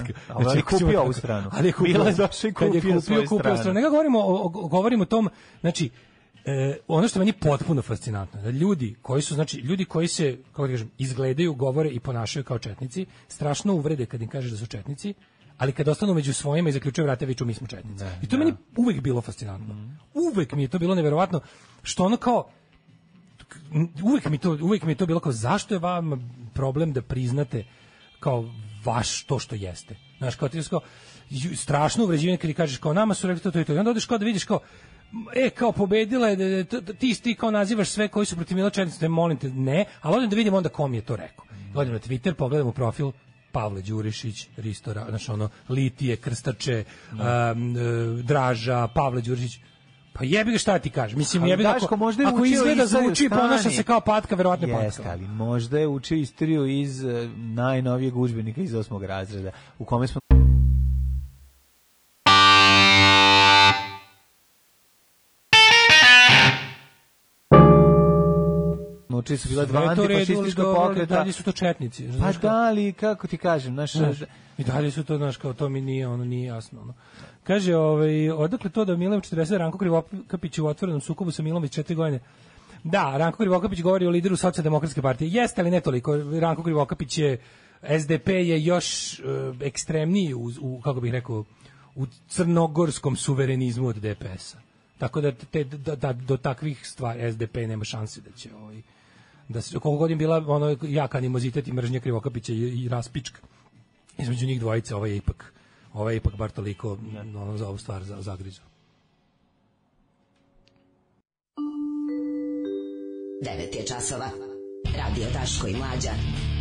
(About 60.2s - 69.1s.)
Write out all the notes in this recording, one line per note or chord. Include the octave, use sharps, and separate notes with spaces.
C2
D4 G4
A4
A#4
D#4
B3
C#2 C3
D2 E3 F3 G#4 D5 D6